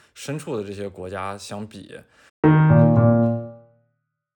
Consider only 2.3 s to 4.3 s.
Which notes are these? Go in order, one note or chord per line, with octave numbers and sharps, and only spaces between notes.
D#3
A#2
A#2